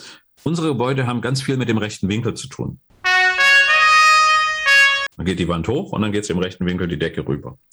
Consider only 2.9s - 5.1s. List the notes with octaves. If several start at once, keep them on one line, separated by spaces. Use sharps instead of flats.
F#4
C#5
D#5
C#5